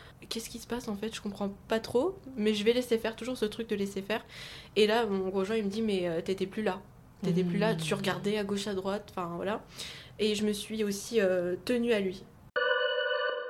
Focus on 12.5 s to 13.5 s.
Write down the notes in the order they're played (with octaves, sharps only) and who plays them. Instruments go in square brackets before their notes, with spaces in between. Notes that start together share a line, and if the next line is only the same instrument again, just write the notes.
[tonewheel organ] B4 C5 D5 F#6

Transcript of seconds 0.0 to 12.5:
Qu'est-ce qui se passe en fait? Je comprends pas trop, mais je vais laisser faire. Toujours ce truc de laisser faire. Et là, mon conjoint il me dit mais euh, t'étais plus là. T'étais plus là. Mm. Tu regardais à gauche à droite. Enfin voilà. Et je me suis aussi euh, tenue à lui.